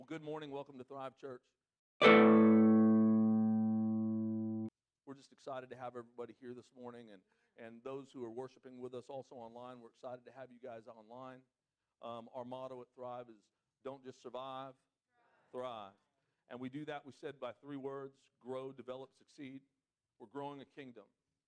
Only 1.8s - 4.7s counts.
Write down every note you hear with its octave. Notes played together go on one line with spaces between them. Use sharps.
A2 A4 B4 D5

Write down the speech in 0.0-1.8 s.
good morning. Welcome to Thrive Church.